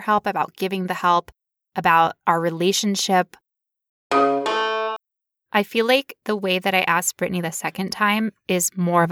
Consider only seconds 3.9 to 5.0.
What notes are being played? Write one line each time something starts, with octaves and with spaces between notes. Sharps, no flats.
C#3
A3